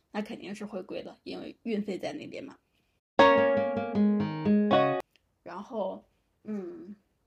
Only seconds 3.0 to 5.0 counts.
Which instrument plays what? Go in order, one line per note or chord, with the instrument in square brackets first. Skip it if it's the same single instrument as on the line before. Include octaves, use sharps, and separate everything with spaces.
[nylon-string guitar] A#3 [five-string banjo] C#4 A#4 C#5
[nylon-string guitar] A#3
A#3
A#3
G#3
D#3
G#3
[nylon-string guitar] C#3 [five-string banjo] C#4 F#4 D#5